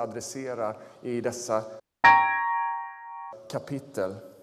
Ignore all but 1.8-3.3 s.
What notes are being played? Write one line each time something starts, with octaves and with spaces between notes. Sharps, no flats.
G5 A#5 C#6 G#6 A#6 D7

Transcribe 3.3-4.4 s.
kapitel.